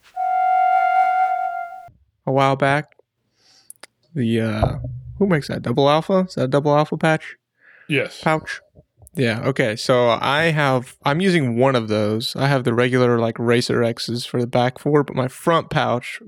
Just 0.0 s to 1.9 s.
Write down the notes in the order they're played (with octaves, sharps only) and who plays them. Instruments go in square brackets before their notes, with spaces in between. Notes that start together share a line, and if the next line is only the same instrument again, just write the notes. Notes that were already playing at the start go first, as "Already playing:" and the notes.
[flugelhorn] F5 [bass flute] F#5